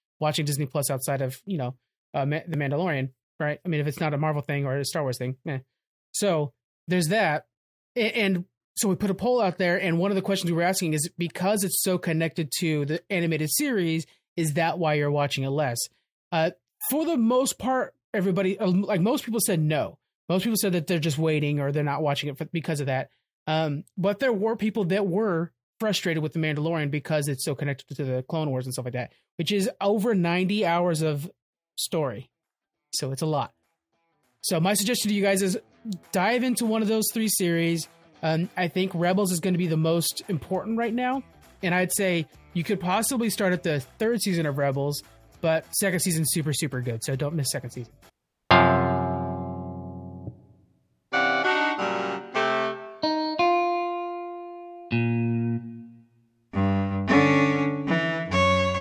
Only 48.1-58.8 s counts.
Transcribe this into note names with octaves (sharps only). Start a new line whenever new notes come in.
F#2 C3 F3 F5
C3 E3 C#4 D5 F5 F#5
D4 D#4 F#4
A#2 C#3 F#3 G3
C3 A3 G4
D#4
F4
A#2
G2
D3 C#4
E3
F#2 C#5